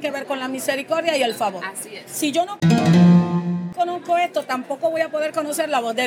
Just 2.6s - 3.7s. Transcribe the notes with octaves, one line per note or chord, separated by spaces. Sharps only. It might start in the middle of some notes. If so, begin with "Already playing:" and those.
E3
A#3
G#2
E3
F3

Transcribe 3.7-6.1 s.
conozco esto, tampoco voy a poder conocer la voz de